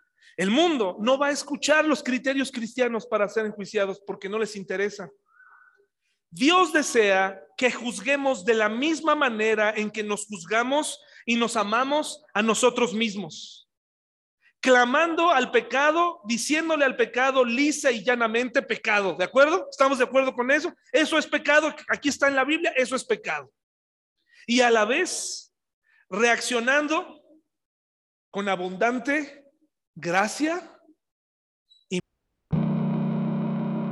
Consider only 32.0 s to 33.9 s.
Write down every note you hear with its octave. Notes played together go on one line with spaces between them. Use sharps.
D#3 F#3 G3 A3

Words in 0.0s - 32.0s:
El mundo no va a escuchar los criterios cristianos para ser enjuiciados porque no les interesa. Dios desea que juzguemos de la misma manera en que nos juzgamos y nos amamos a nosotros mismos clamando al pecado, diciéndole al pecado lisa y llanamente pecado. ¿De acuerdo? ¿Estamos de acuerdo con eso? Eso es pecado. Aquí está en la Biblia, eso es pecado. Y a la vez, reaccionando con abundante gracia y